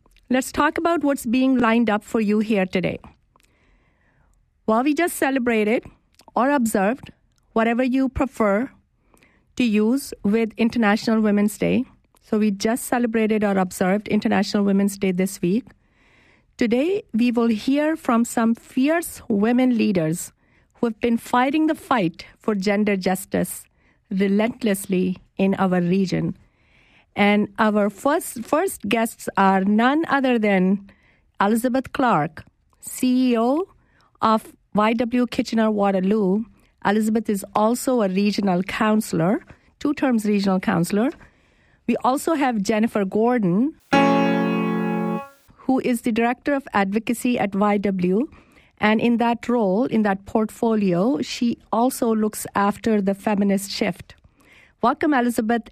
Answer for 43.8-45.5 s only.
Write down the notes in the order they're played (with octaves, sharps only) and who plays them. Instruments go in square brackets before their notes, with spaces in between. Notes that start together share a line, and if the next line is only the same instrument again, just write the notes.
[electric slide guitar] F3 A3 [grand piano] C#4